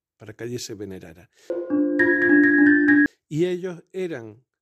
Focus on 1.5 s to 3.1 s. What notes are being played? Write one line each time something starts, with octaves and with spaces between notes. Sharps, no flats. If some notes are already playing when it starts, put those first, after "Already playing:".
Already playing: F4 C5
D4
F4 G#6 A#6
G#6 A#6
D4
G#6 A#6
D4
G6 A6
D4 G#6 A#6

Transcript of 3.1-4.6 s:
Y ellos eran